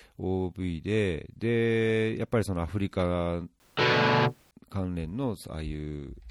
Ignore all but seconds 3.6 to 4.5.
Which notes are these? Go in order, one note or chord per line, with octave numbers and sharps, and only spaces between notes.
B2 D3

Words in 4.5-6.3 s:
関連のああいう、